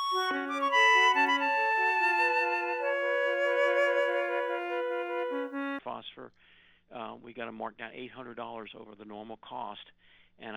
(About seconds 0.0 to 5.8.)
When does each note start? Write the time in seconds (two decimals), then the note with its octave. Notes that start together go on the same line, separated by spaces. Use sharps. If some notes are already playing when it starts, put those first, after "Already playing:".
Already playing: C#6
0.11 F#4
0.32 C#4
0.48 C#5 D6
0.60 C#6
0.73 A4 B5
0.94 F#4
1.15 C#4 A5
1.27 B5
1.35 C#5 A5
1.56 A4
1.77 F#4
1.98 F4
2.19 B4
2.39 F4
2.60 B4
2.80 F4 C#5
3.01 B4
3.22 F4
3.43 B4
3.64 F4
3.84 B4
4.06 F4
4.26 B4
4.46 F4
4.67 B4
4.88 F4
5.09 B4
5.30 C#4
5.50 C#4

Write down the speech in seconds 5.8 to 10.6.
phosphor. Uh, we got them mark down $800 over the normal cost, and